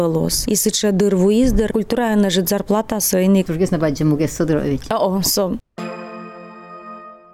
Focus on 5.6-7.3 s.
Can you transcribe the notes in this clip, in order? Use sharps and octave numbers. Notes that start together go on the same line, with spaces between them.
F3 A3 D#5 D#7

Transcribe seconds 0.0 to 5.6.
шулалос. И сыча дыр вуиздер, культура на жит зарплата сойник. Тургес на баджи мугес содрович. А, О, со.